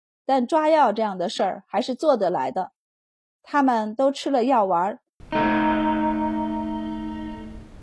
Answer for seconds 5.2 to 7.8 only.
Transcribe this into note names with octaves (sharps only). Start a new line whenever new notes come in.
A3 D#4